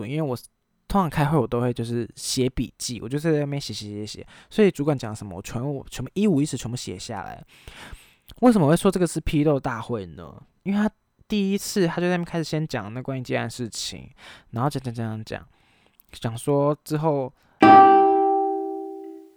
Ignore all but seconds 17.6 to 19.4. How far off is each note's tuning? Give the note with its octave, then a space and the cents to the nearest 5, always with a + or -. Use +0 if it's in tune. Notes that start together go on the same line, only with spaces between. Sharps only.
E4 -25 G4 -10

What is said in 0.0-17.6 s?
因为我通常开会我都会就是写笔记，我就在那边写写写写，所以主管讲什么我全部全部一五一十全部写下来。为什么会说这个是批斗大会呢？因为他第一次他就在那边开始先讲那关于这件事情，然后讲讲讲讲讲，讲说之后